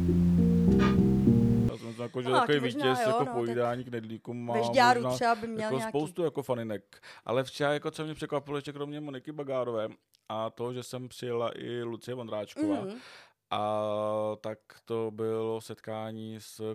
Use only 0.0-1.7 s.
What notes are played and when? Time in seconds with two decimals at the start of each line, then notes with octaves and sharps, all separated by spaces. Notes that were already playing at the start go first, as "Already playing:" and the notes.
Already playing: F2
0.08 F3
0.38 A#3
0.67 C2
0.97 C2
1.27 A#2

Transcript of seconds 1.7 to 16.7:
Já jsem to jako, že No, takový taky možná vítěz jo, jako no, pojídání knedlíků má možná třeba by měl jako nějaký. spoustu jako faninek. Ale včera, jako co mě překvapilo, ještě kromě Moniky Bagárové a toho, že jsem přijela i Lucie Vondráčková, Mhm. mm-hmm. a tak to bylo setkání s